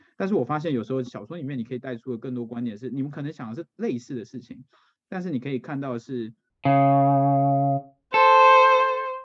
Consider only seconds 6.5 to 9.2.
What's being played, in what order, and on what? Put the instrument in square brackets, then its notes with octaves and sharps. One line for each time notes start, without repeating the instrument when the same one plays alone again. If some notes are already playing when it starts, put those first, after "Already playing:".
[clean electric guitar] C#3
[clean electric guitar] A4 [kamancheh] C5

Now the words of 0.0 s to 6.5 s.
但是我发现有时候小说里面你可以带出的更多观点是，你们可能想的是类似的事情，但是你可以看到是